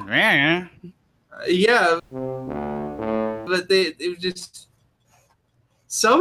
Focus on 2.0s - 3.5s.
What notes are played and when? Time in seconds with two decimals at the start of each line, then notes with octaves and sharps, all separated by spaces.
2.12 C3
2.47 D2
2.98 A2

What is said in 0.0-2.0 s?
"Rah." Yeah,